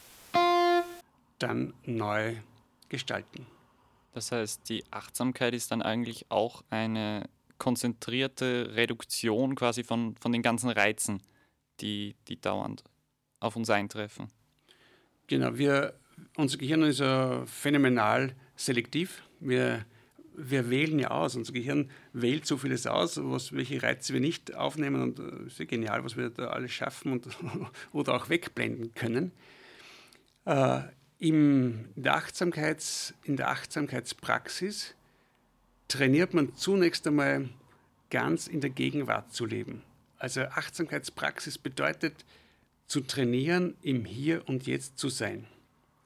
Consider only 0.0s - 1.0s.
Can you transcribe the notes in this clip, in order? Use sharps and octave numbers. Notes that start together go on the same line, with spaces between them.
F4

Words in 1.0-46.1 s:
dann neu gestalten. Das heißt, die Achtsamkeit ist dann eigentlich auch eine konzentrierte Reduktion quasi von, von den ganzen Reizen, die, die dauernd auf uns eintreffen. Genau, wir, unser Gehirn ist ja phänomenal selektiv. Wir, wir wählen ja aus. Unser Gehirn wählt so vieles aus, was, welche Reize wir nicht aufnehmen. Und es ist ja genial, was wir da alles schaffen und, oder auch wegblenden können. Äh, im, der Achtsamkeits, in der Achtsamkeitspraxis trainiert man zunächst einmal ganz in der Gegenwart zu leben. Also Achtsamkeitspraxis bedeutet zu trainieren, im Hier und Jetzt zu sein.